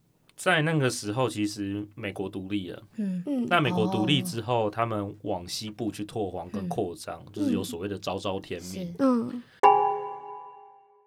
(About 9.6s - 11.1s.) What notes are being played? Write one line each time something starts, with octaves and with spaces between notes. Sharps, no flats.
G#4 G5 G#5 B5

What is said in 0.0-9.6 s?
在那个时候，其实美国独立了。嗯嗯那美国独立之后，他们往西部去拓荒跟扩张，就是有嗯所谓的昭昭天命。嗯